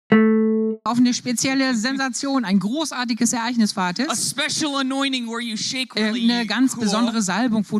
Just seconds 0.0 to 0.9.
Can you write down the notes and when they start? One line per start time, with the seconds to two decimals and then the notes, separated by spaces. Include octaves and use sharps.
0.12 A3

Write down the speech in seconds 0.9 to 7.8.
auf eine spezielle Sensation, ein großartiges Ereignis a wartest, special anointing where you shake really eine ganz cool, besondere Salbung, wo